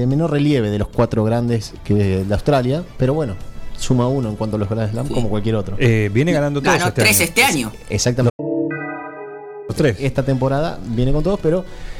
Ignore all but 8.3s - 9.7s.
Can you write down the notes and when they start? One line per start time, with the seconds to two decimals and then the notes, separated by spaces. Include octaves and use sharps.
8.39 D3 D4 E4 A4 A#4
8.71 D#5 F#5 G5 B5 D#6
9.17 G#4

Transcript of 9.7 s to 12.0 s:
los tres. Esta temporada viene con todos, pero